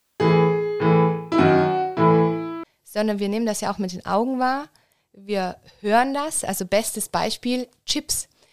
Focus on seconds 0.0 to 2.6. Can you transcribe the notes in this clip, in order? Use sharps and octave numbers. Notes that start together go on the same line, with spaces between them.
A2 E3 G#4
A2 E3
E4
F#2 D#3 F#4
A2 E3 E4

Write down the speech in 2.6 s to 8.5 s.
sondern wir nehmen das ja auch mit den Augen wahr. Wir hören das. Also bestes Beispiel Chips.